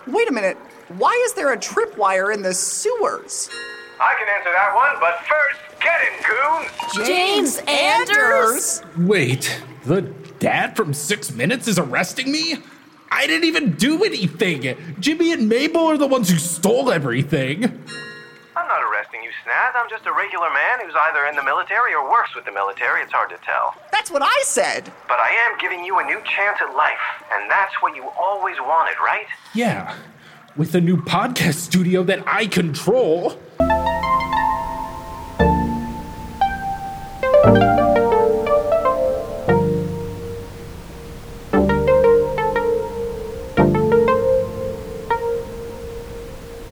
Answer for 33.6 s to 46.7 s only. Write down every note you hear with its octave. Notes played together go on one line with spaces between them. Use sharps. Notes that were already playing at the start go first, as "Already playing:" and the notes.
Already playing: D2 F3 C4 E5
A5
A#5
C6
C6
A5
A#5
D2 D3 F3 A#3 A5
G5
C5
D5
A1 A2 G3 A#3 D4 E5
G5
F5
D5
A#4
A4
D5
E5
C5
G2 D3 F3 A#4
D2 D3 G3 D4 A4
A#4
C5
A#4
A4
A#4
A1 G2 D3 F3 A3 A#4
A4
A#4
C5
A#4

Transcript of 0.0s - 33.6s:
Wait a minute, why is there a tripwire in the sewers? I can answer that one, but first, get in, goons! James Anders? Wait, the dad from Six Minutes is arresting me? I didn't even do anything! Jimmy and Mabel are the ones who stole everything! I'm not arresting you, Snazz. I'm just a regular man who's either in the military or works with the military. It's hard to tell. That's what I said! But I am giving you a new chance at life, and that's what you always wanted, right? Yeah, with a new podcast studio that I control.